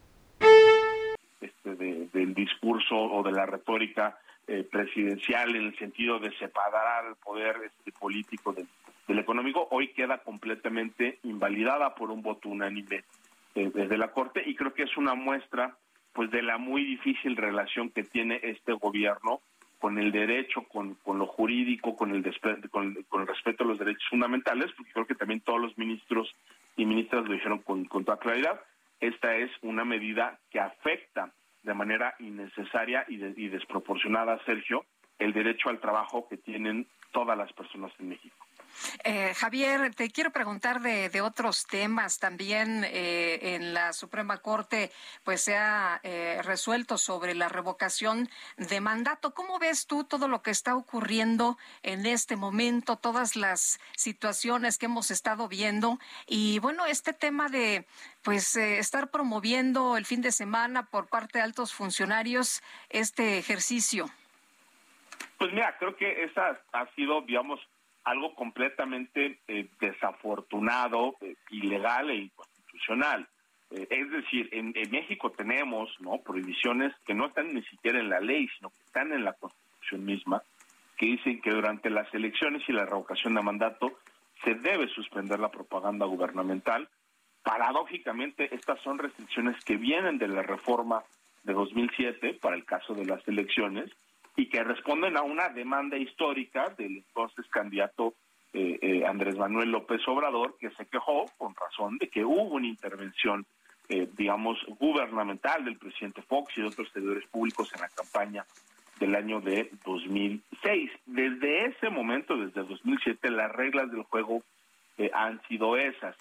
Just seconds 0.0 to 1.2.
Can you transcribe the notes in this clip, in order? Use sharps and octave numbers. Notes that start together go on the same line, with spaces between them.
A4